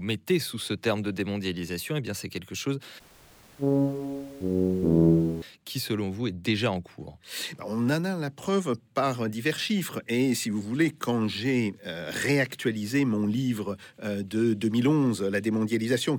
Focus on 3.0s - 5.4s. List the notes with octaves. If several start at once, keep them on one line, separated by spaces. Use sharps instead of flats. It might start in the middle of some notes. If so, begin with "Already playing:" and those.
C#3
F#2
E2